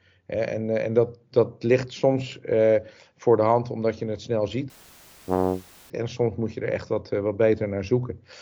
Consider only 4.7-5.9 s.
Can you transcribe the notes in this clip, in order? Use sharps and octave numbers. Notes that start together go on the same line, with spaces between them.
F#2